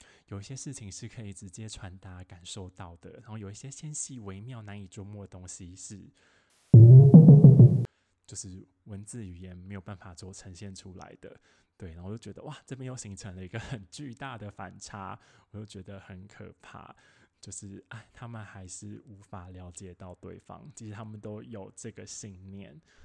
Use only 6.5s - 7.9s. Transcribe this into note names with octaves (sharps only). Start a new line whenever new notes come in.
A2
A#2
C3
C#3
D#3
C#3
C3
A#2